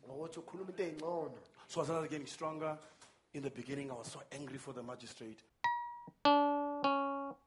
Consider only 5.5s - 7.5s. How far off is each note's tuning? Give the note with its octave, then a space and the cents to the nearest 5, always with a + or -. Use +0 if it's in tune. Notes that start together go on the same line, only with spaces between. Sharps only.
A#5 +45
D4 -30
C#4 +0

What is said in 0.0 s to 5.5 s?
ngokuthi ukhuluma into ey'ngcono So as I was getting stronger, in the beginning I was so angry for the magistrate.